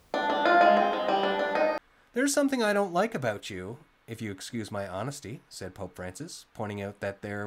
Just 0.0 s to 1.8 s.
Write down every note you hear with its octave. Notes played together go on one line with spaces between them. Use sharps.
D4
D4
F4
G#3
C4
G#3
G3
D4
D4
D#4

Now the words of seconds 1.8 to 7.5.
There's something I don't like about you, if you excuse my honesty, said Pope Francis, pointing out that there